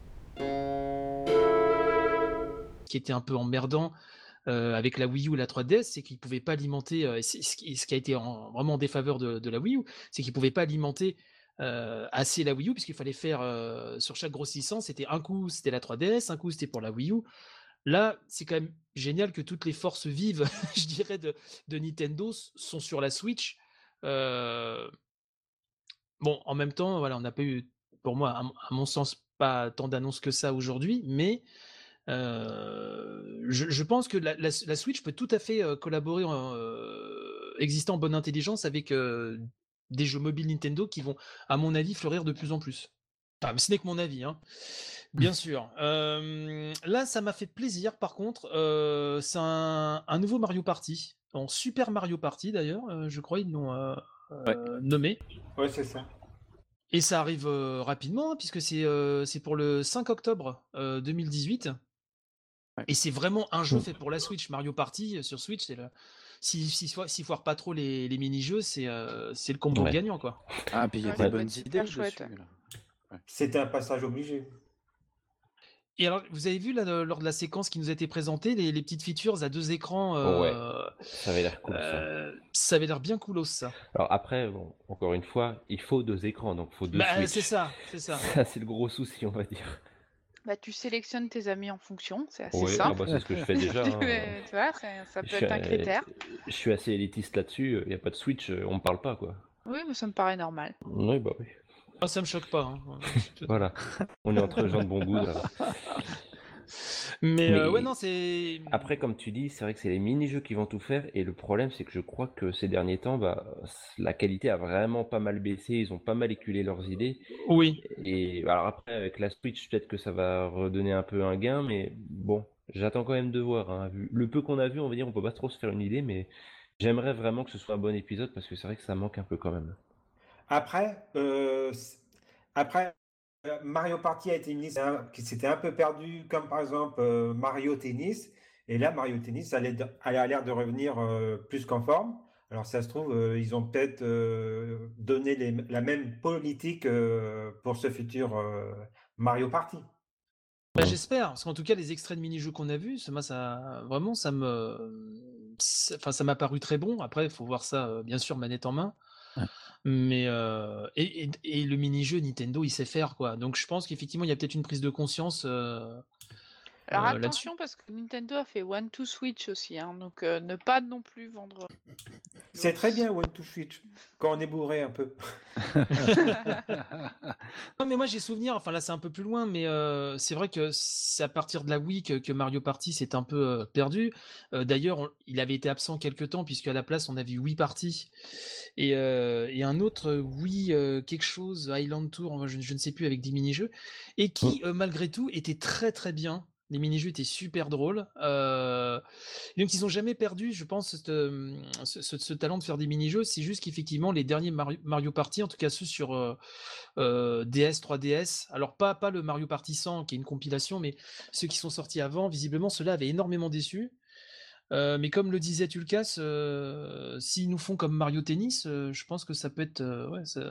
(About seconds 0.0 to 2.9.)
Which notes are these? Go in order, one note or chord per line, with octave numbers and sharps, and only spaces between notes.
C#3 F5
F3 E4 F#4 A4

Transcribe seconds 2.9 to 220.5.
qui était un peu emmerdant euh, avec la Wii U et la 3DS, c'est qu'ils pouvaient pas alimenter. euh, ce qui a été en- vraiment en défaveur de, de la Wii U, c'est qu'ils pouvaient pas alimenter euh, assez la Wii U puisqu'il fallait faire euh, sur chaque licence. C'était un coup c'était la 3DS, un coup c'était pour la Wii U. Là, c'est quand même génial que toutes les forces vives, je dirais, de, de Nintendo sont sur la Switch. Euh, Bon, en même temps, voilà, on n'a pas eu, pour moi, à mon sens, pas tant d'annonces que ça aujourd'hui, mais euh, je, je pense que la, la- la Switch peut tout à fait euh, collaborer, en, euh, exister en bonne intelligence avec euh, des jeux mobiles Nintendo qui vont, à mon avis, fleurir de plus en plus. Enfin, ce n'est que mon avis, hein. Bien sûr. Euh, là, ça m'a fait plaisir. Par contre, euh, c'est un, un nouveau Mario Party, en Super Mario Party d'ailleurs. euh, je crois ils l'ont nommé. Ouais, c'est ça. Et ça arrive euh, rapidement, hein, puisque c'est euh, pour le 5 octobre euh, 2018. Ouais. Et c'est vraiment un jeu fait pour la Switch. Mario Party euh, sur Switch, c'est le... si, si, si, si foire pas trop les, les mini-jeux, c'est euh, c'est le combo Ouais. gagnant, quoi. Ah, puis il y a Ouais, des bonnes idées. C'était un passage obligé. Et alors, vous avez vu là, lors de la séquence qui nous a été présentée, les, les petites features à deux écrans, euh, Ça avait l'air cool ça. euh, ça avait l'air bien coolos, ça. Alors après, bon, encore une fois, il faut deux écrans, donc il faut deux Bah, Switch. c'est ça, c'est ça. Ça, c'est le gros souci, on va dire. Bah, tu sélectionnes tes amis en fonction, c'est assez Ouais, ah simple. bah, c'est ce que je fais déjà. hein. Tu vois, ça, ça peut Je être un euh, critère. je suis assez élitiste là-dessus. Il n'y a pas de Switch, euh, on me parle pas, quoi. Oui, mais ça me paraît normal. Oui, bah oui. Ah, ça me choque pas. hein. Voilà. On est entre gens de bon goût. là. Mais, Mais- euh, ouais, non, c'est. Après, comme tu dis, c'est vrai que c'est les mini-jeux qui vont tout faire. Et le problème, c'est que je crois que ces derniers temps, bah, la qualité a vraiment pas mal baissé. Ils ont pas mal éculé leurs idées. Oui. Et alors après, avec la Switch, peut-être que ça va redonner un peu un gain. Mais bon, j'attends quand même de voir. hein. Le peu qu'on a vu, on va dire, on peut pas trop se faire une idée. Mais j'aimerais vraiment que ce soit un bon épisode parce que c'est vrai que ça manque un peu quand même. Après, euh, après euh, Mario Party a été une liste qui s'était un peu perdue, comme par exemple euh, Mario Tennis. Et là, Mario Tennis elle a l'air de revenir euh, plus qu'en forme. Alors, ça se trouve, euh, ils ont peut-être euh, donné les- la même politique euh, pour ce futur euh, Mario Party. Bah, j'espère, parce qu'en tout cas, les extraits de mini-jeux qu'on a vus, ça, vraiment, ça me, ça- enfin, ça m'a paru très bon. Après, il faut voir ça, euh, bien sûr, manette en main. Mais euh, et, et, et le mini-jeu Nintendo, il sait faire quoi. Donc, je pense qu'effectivement, il y a peut-être une prise de conscience. euh, Alors euh, là-dessus. attention parce que Nintendo a fait One to Switch aussi, hein, donc euh, ne pas non plus vendre. C'est très bien One to Switch quand on est bourré un peu. Non, mais moi j'ai souvenir, enfin là c'est un peu plus loin, mais euh, c'est vrai que c'est à partir de la Wii que, que Mario Party s'est un peu euh, perdu. Euh, D'ailleurs, on- il avait été absent quelque temps, puisque à la place on avait Wii Party et, euh, et un autre Wii euh, quelque chose, Island Tour, enfin, je, je ne sais plus, avec des mini-jeux, et qui euh, malgré tout était très très bien. Les mini-jeux étaient super drôles. Euh, donc ils ont jamais perdu, je pense, euh, ce, talent de faire des mini-jeux. C'est juste qu'effectivement les derniers Mario, Party, en tout cas ceux sur euh, euh, DS, 3DS. Alors pas pas le Mario Party 100 qui est une compilation, mais ceux qui sont sortis avant, visiblement ceux-là avaient énormément déçu. Euh, mais comme le disait Tulkas, euh, s'ils nous font comme Mario Tennis, je pense que ça peut être,